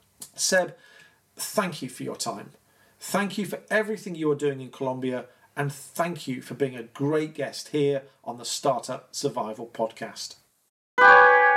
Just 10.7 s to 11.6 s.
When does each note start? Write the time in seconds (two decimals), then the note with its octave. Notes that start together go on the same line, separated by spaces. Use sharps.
10.98 B4
11.01 G4
11.04 G#5
11.08 C#5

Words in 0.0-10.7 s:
Seb, thank you for your time. Thank you for everything you are doing in Colombia, and thank you for being a great guest here on the Startup Survival Podcast.